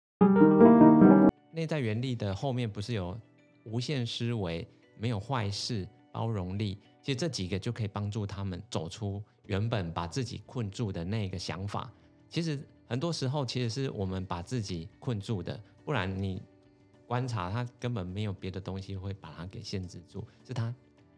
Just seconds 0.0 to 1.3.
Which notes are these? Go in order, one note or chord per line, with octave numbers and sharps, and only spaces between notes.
G3 G#4
A#4
D#3
G4
A#3 E4
D#3 D#4
G3 B3
C#4